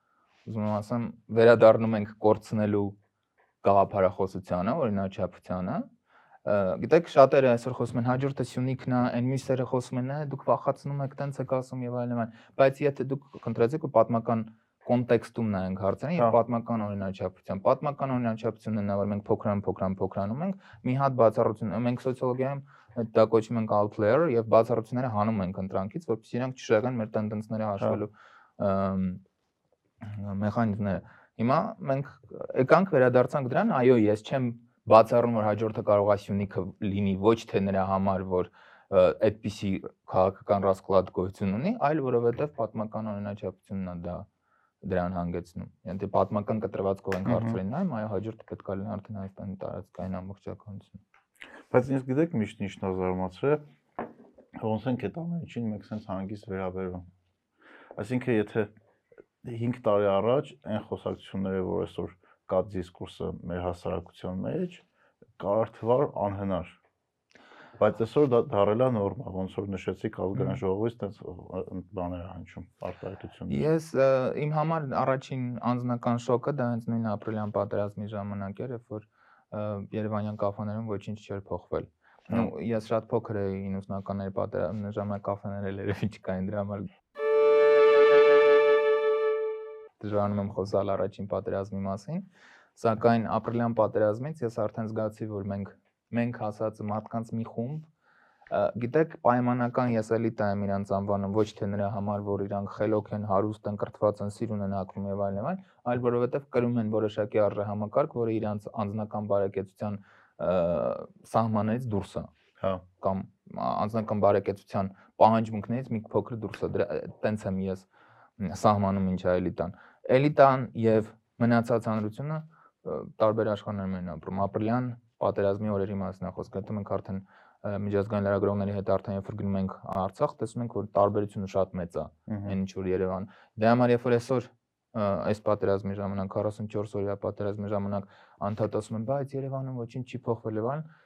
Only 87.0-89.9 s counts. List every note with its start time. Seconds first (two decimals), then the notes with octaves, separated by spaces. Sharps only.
87.20 A4 D5